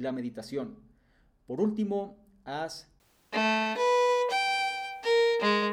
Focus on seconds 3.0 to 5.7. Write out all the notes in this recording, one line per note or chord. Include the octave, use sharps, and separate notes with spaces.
A3
B4
G5
A#4
G#3